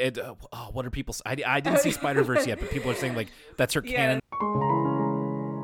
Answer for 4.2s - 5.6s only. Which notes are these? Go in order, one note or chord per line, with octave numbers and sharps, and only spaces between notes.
C#6
G#3 C6
C#3
A#5
E3 B5
C#4
G#3 A#5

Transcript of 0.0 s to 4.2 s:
it uh, oh, what are people? I, I didn't see Spider Verse yet, but people are saying like that's her canon